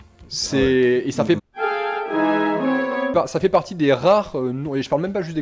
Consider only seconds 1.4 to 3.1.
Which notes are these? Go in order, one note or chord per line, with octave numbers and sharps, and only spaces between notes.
G#4 A4 F5 G5 G#5
E3 G#3 D#4 G#4 E5 G#5
B3 C4 C#5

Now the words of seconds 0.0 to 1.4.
C'est et ça fait Mhm.